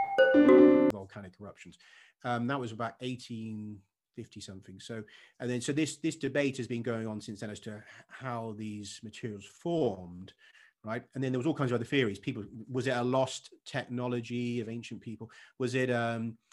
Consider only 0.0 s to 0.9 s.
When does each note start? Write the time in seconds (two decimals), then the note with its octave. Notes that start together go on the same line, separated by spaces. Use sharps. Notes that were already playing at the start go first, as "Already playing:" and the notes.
Already playing: G5
0.18 C5
0.34 D4
0.45 C4 F#4
0.58 D4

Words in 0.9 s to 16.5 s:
volcanic eruptions. Um, that was about 1850 something. So, and then so this this debate has been going on since then as to how these materials formed, right? And then there was all kinds of other theories. People, was it a lost technology of ancient people? Was it um,